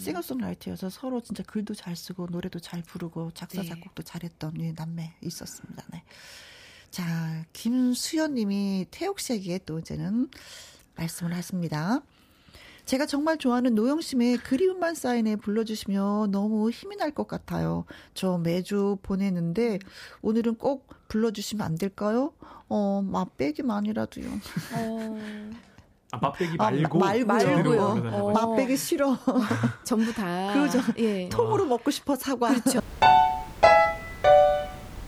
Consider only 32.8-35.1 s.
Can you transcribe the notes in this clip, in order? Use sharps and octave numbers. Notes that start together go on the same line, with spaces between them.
F#5 A5
E5 G#5
D5 F#5